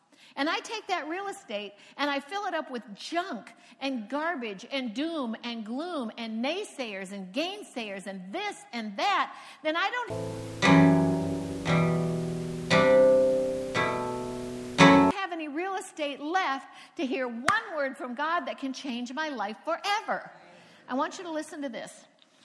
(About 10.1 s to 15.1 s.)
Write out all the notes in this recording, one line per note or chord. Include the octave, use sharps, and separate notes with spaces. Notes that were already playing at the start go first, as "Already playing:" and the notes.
Already playing: A2 E3 A3 C4
F#2 E3 G3
E2 B2 G3
C3 G3 D4
B2 A3 E4
F#2 F#3 A3 E4